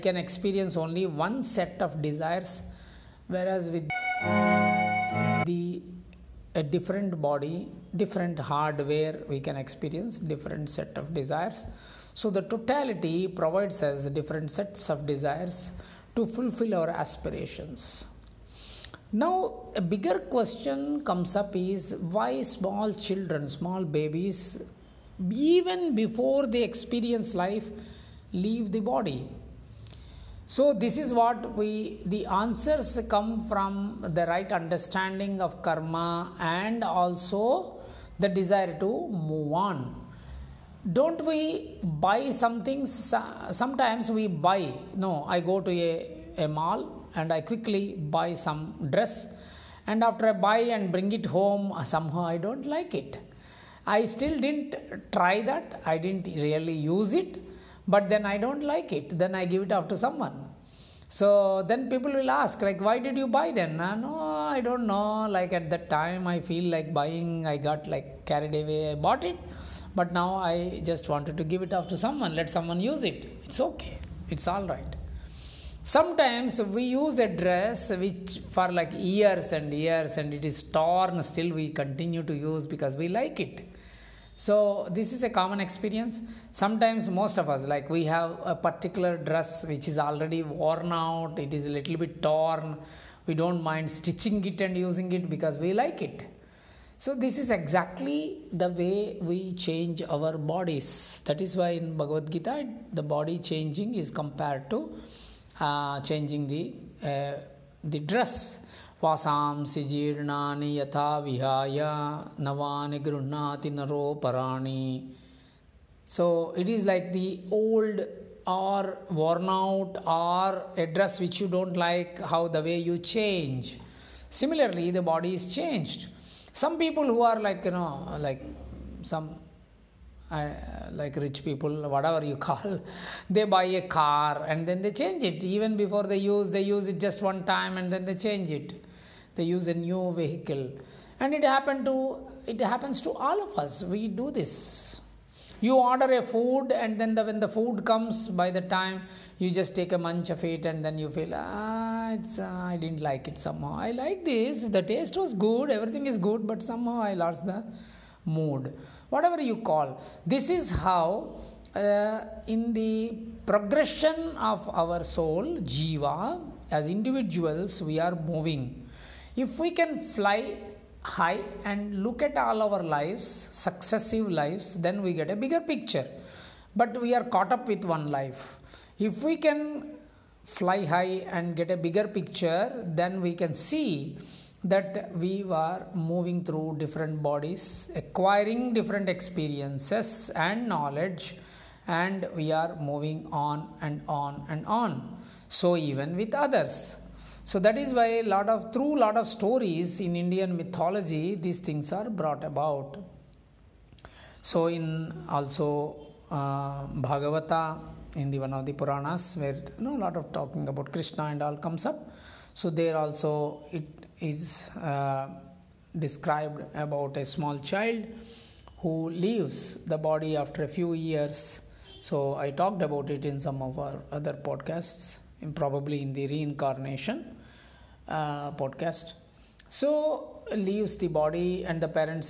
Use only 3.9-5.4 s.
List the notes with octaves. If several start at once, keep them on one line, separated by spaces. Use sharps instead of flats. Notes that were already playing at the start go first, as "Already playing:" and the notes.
Already playing: F#5
G#2 F3 G#3 F#5
A2 E3 G#3 F#5